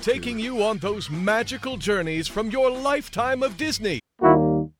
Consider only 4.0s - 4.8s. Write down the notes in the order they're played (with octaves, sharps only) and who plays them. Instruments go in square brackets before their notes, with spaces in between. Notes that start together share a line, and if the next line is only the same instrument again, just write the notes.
[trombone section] D#2 D#3 G3 A#3 E4 F#4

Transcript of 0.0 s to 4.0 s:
taking you on those magical journeys from your lifetime of Disney.